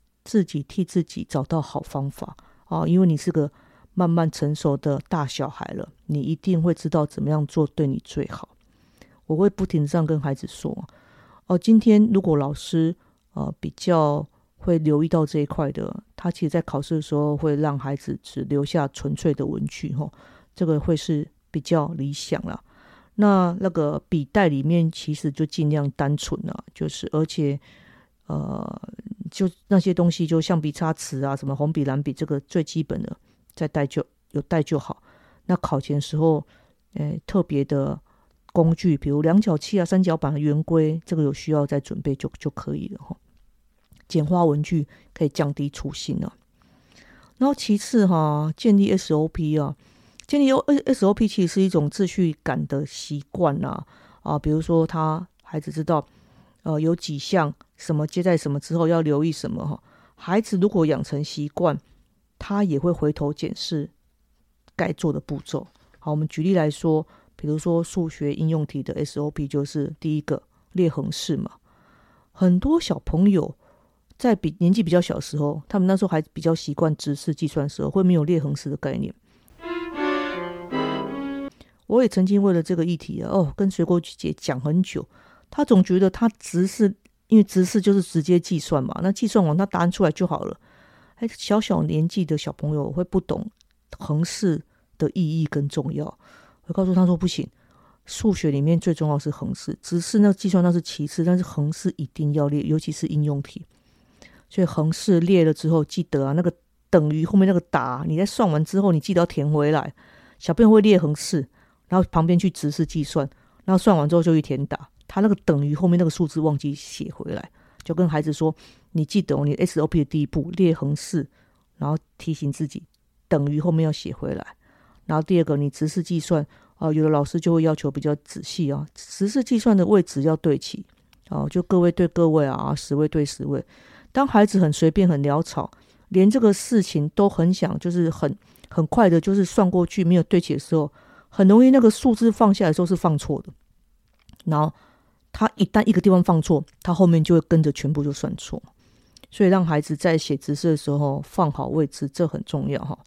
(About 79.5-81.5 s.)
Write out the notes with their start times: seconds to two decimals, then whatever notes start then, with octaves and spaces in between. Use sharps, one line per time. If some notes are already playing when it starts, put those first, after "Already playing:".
79.60 E4 F4
79.94 D4 F4 F#4 C#5 D5
80.35 F3
80.71 D#3 G3 C4 E4 G#4 B5
81.05 C#4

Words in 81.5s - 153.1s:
我也曾经为了这个议题啊，哦，跟水果姐讲很久。他总觉得他直视，因为直视就是直接计算嘛，那计算完他答案出来就好了。哎，小小年纪的小朋友会不懂横式的意义跟重要。我告诉他说不行，数学里面最重要是横式，直视那计算那是其次，但是横式一定要列，尤其是应用题。所以横式列了之后，记得啊，那个等于后面那个答，你在算完之后，你记得要填回来。小朋友会列横式。然后旁边去直式计算，然后算完之后就去填答，他那个等于后面那个数字忘记写回来，就跟孩子说：“你记得哦你 SOP 的第一步列横式，然后提醒自己等于后面要写回来。然后第二个，你直式计算啊，有的老师就会要求比较仔细啊，直式计算的位置要对齐哦，就各位对各位啊，十位对十位。当孩子很随便很潦草，连这个事情都很想就是很很快的，就是算过去没有对齐的时候。很容易那个数字放下来时候是放错的，然后他一旦一个地方放错，他后面就会跟着全部就算错。所以让孩子在写直式的时候放好位置，这很重要哈。